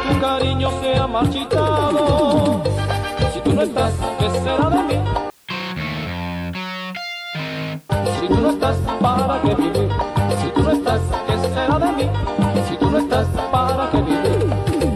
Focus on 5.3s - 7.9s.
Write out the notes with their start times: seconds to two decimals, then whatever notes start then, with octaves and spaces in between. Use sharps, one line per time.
5.50 F#3 C5
5.76 D#2 A3
6.06 F2
6.55 F#3
6.96 F5
7.35 D#3 C4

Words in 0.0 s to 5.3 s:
tu cariño se ha marchitado. Si tú no estás, ¿qué será de mí?